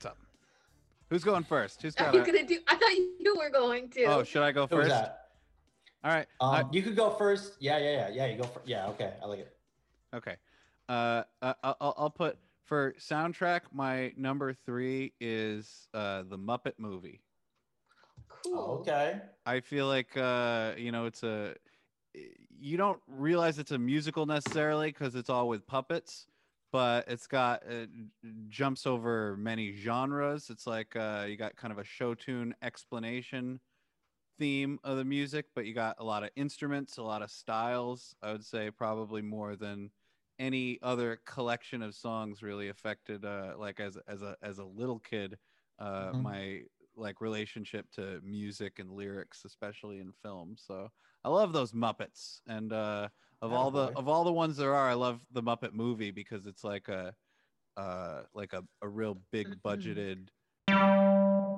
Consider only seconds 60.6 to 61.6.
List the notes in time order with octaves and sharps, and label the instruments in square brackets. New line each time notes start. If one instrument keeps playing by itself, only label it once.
[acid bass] G3